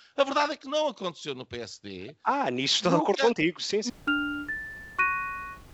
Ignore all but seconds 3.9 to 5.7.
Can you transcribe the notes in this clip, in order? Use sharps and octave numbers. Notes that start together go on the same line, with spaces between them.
D4 F6 F7
A6
C#6 F#6 A#6 D#7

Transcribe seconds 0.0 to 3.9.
A verdade é que não aconteceu no PSD. Ah, nisso estou de acordo contigo, sim, sim.